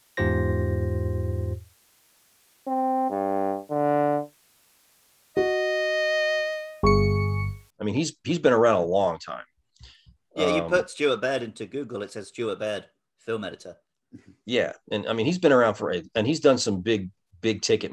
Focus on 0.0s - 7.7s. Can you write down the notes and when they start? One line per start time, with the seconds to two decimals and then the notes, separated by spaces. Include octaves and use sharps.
0.17 E2 G#2 F4 G4 C5 A#6
2.68 C4
3.10 G2
3.71 D3
5.37 F#4 D#5
6.83 G1 G#4 C#6 C#7